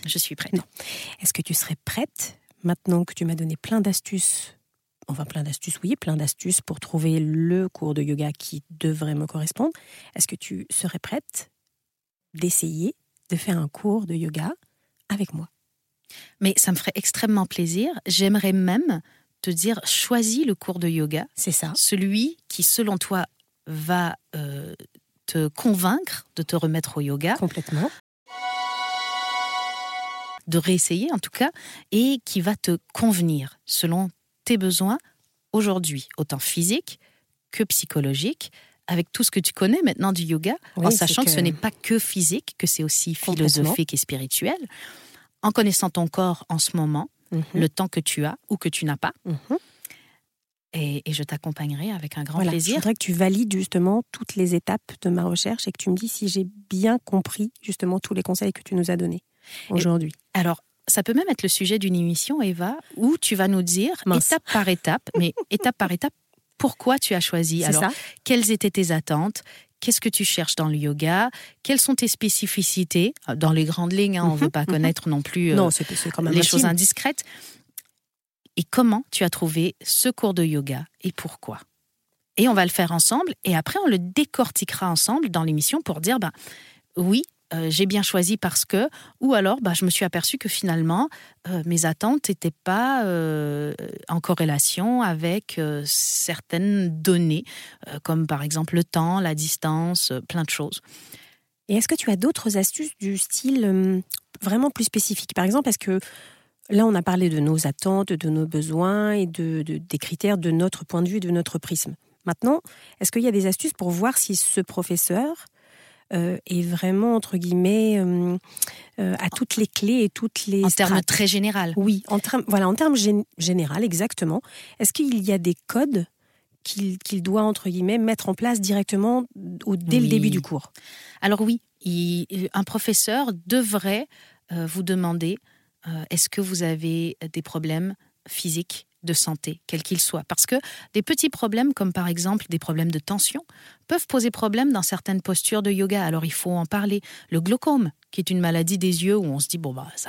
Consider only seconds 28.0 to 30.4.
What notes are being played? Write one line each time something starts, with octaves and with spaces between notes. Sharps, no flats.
F#5 B5 C#6